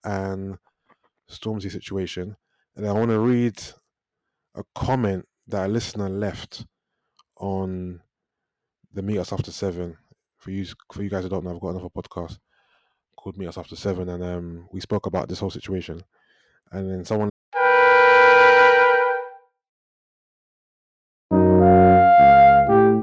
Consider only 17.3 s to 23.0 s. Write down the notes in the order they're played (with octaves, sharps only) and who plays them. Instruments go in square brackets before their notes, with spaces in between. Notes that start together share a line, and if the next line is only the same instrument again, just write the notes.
[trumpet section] A#4 B4 G5
[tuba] F#2 [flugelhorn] D#4
[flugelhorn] F5
[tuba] C#2
[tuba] A2 [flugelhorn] G4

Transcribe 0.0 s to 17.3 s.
and Stormzy situation, and I want to read a comment that a listener left on the Meet Us After Seven. For you, for you guys who don't know, I've got another podcast called Meet Us After Seven, and um, we spoke about this whole situation. And then someone